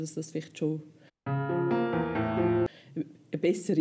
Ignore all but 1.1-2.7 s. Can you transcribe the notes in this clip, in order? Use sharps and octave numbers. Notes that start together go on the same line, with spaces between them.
C#3
F3
A#3
E2
A2
F3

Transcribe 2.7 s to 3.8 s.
eine bessere